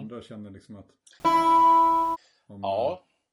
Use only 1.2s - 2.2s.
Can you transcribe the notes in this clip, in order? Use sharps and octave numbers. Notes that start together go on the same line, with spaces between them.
E4